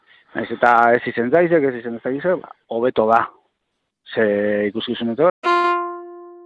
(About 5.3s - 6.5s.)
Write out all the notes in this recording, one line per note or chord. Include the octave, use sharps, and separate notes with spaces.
F4